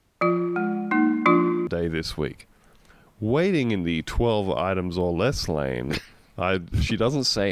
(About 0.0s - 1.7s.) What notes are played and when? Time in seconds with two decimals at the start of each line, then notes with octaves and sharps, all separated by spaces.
0.21 F3 F4
0.56 G#3
0.91 A#3 D#4
1.26 F3 D4 F4